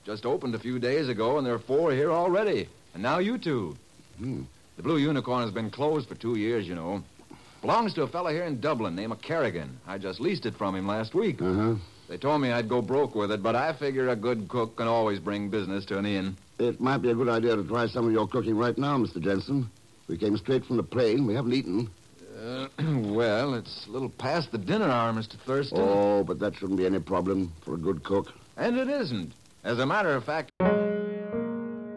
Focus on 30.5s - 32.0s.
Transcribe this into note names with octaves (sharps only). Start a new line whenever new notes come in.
F#3
G#3
A#3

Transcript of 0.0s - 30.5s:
Just opened a few days ago, and there are four here already. And now you two. Hmm. The Blue Unicorn has been closed for two years, you know. Belongs to a fellow here in Dublin named Kerrigan. I just leased it from him last week. Uh-huh. They told me I'd go broke with it, but I figure a good cook can always bring business to an inn. It might be a good idea to try some of your cooking right now, Mr. Jensen. We came straight from the plane. We haven't eaten. Uh, well, it's a little past the dinner hour, Mr. Thurston. Oh, but that shouldn't be any problem for a good cook. And it isn't. As a matter of fact,